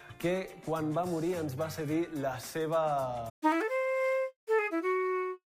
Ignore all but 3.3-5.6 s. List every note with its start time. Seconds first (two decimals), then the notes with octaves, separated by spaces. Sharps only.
3.43 D#4
3.52 E4
3.61 A4
3.69 C5
4.48 A4
4.58 G#4
4.71 E4
4.82 F#4